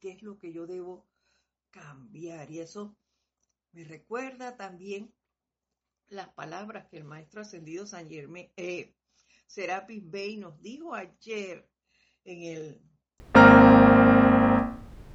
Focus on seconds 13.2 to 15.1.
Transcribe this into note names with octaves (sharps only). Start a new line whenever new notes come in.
G#1 A#3 C4 A#5 F6